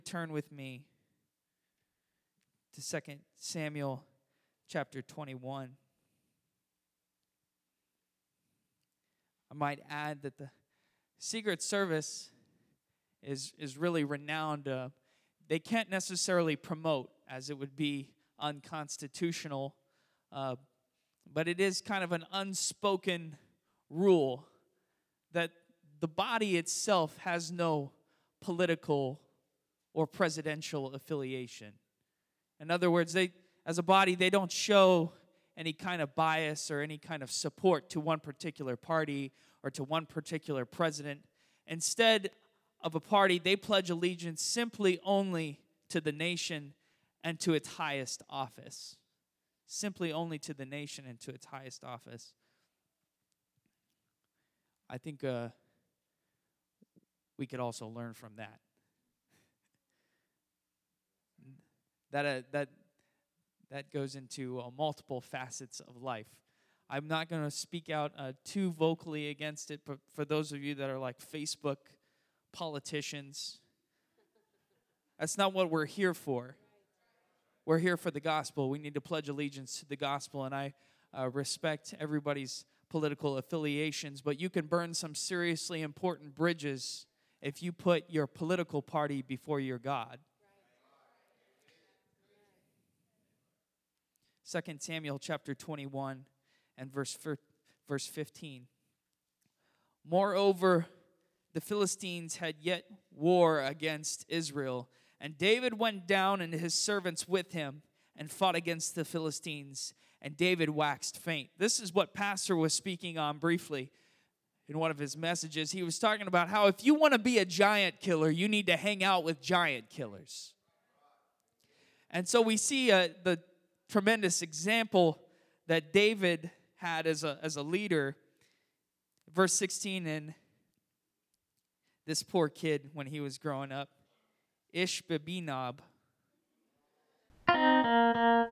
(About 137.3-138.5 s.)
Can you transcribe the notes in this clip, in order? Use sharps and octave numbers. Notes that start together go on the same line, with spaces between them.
F4
C4 D#4
A#3
A#3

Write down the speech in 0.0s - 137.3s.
turn with me to 2 Samuel chapter 21. I might add that the Secret Service is, is really renowned. Uh, they can't necessarily promote, as it would be unconstitutional, uh, but it is kind of an unspoken rule that the body itself has no political or presidential affiliation. In other words, they, as a body, they don't show any kind of bias or any kind of support to one particular party or to one particular president. Instead of a party, they pledge allegiance simply only to the nation and to its highest office. Simply only to the nation and to its highest office. I think uh, we could also learn from that. that uh, that that goes into uh, multiple facets of life. I'm not going to speak out uh, too vocally against it, but for those of you that are like Facebook politicians, that's not what we're here for. We're here for the gospel. We need to pledge allegiance to the gospel, and I uh, respect everybody's political affiliations, but you can burn some seriously important bridges if you put your political party before your God. 2 Samuel chapter 21 and verse, verse 15. Moreover, the Philistines had yet war against Israel, and David went down and his servants with him and fought against the Philistines, and David waxed faint. This is what Pastor was speaking on briefly in one of his messages. He was talking about how if you want to be a giant killer, you need to hang out with giant killers. And so we see uh, the tremendous example that David had as a, as a leader. Verse 16, and this poor kid, when he was growing up, Ishbibenob,